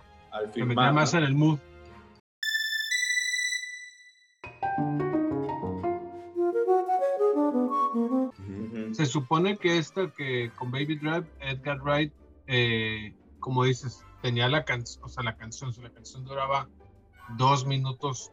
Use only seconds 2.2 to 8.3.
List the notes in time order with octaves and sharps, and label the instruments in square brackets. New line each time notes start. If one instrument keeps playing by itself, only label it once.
[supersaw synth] A6
B6
[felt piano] D#7
G5
D3
F#4
D#4
C#3
A#5
F#2
F4
[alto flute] F4
A#4
F#4
F#5
C#5
G#4
D4
B3
C#6
A#3
C4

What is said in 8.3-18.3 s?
Se supone que esta que con Baby Drive, Edgar Wright, eh, como dices, tenía la canción, o sea, la canción, si la canción duraba dos minutos